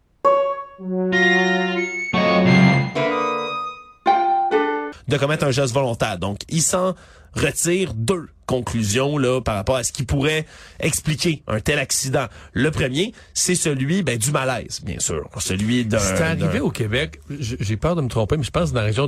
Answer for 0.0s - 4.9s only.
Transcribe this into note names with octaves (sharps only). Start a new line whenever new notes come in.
C#5
F#3
F4 A#6
C#7
F2 F#3 A3 D#5 C#6
C#2 C3 C7
D3 A#3 B4 E5
D#6
F4 G5
D4 A4 B4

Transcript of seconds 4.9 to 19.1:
de commettre un geste volontaire. Donc, ils s'en retirent deux conclusions là par rapport à ce qui pourrait expliquer un tel accident. Le premier, c'est celui ben, du malaise, bien sûr. Celui d'un... C'est arrivé au Québec, j'ai peur de me tromper, mais je pense dans la région